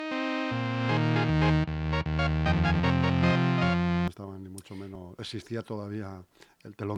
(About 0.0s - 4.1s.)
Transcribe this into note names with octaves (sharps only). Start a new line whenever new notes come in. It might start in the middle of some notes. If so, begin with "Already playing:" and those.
Already playing: D#4
C4
A#2
D#3 G#4 C5
F4 G#4
D#2
G#4 C5
D#2
A#4 C#5
D#2
C#5 F5
F2 D#5 G5
F5 G#5
C3 A#4 C#5
A#4 C#5
F3 C5 D#5
D#5
F2 C#5 F5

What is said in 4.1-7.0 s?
estaban ni mucho menos... Existía todavía el telón